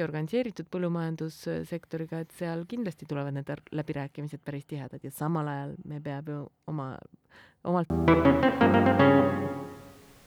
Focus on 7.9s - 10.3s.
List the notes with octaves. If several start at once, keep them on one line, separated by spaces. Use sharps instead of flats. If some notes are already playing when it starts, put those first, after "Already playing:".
Already playing: E2 G3
E3 E4
C#3 C#4
C4
G2 F3 A#3
A#3
C4
C#3 C#4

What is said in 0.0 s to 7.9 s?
organiseeritud põllumajandussektoriga, et seal kindlasti tulevad need läbirääkimised päris tihedad ja samal ajal me peame ju oma, omalt